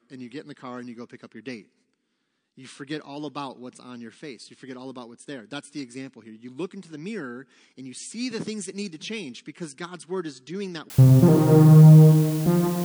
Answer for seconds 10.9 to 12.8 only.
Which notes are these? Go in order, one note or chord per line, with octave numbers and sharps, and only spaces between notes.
C3
F3
D#3
F3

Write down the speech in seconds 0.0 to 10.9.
And you get in the car and you go pick up your date. You forget all about what's on your face. You forget all about what's there. That's the example here. You look into the mirror and you see the things that need to change because God's word is doing that